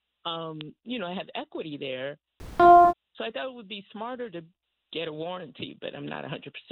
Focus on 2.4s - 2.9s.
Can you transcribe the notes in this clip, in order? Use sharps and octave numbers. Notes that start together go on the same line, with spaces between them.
F4